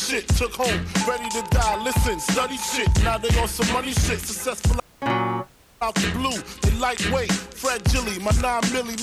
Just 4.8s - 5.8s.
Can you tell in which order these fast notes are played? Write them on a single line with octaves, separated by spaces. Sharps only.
C#4 A#2 F#3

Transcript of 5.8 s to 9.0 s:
out the blue. They lightweight, fragile. My nine milli